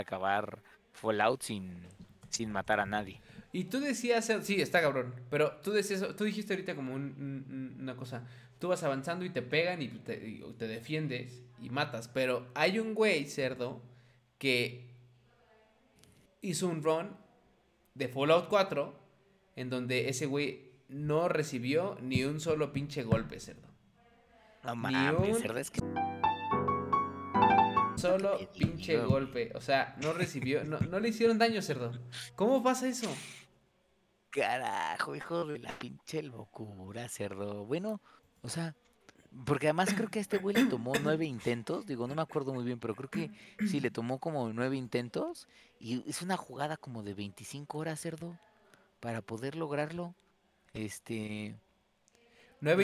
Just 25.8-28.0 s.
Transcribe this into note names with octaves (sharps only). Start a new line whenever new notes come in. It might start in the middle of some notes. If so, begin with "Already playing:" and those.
Already playing: G2 E3 B3
G5
A5
F#2 C#3 G3 B3 C#6
C#6
C#6
A2 G3 B3 B5
A5
G5
A5
C#6